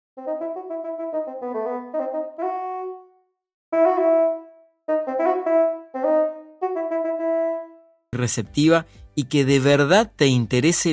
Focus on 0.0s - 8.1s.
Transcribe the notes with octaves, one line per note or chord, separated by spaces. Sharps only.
C4
D#4
E4
F#4
E4
E4
E4
D#4
C4
B3
A3
B3
D#4
C4
D#4
E4
F#4
E4
F#4
E4
D#4
C4
E4
F#4
E4
C4
D#4
F#4
E4
E4
E4
E4